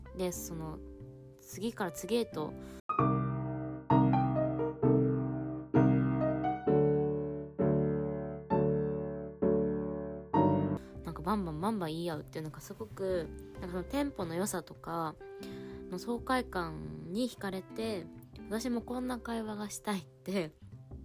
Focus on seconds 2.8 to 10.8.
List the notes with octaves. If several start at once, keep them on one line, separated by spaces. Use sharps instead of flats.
D#6
C2 C3 D#3 D6
C2 C3 D#3 A#5
G5
D#5
A#4
C2 C3 D#3 A4
C2 C3 D#3 A#4
D#5
F#5
D2 D3 F#3
D2 D3 F#3
D2 D3 F#3 A5
D2 D3 F#3
G1 G2 D#3 F#3 A#5